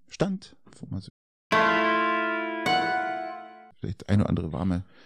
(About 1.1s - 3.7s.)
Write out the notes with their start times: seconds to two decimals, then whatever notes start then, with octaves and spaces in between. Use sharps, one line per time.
1.52 A3 E4 F4
2.66 F#5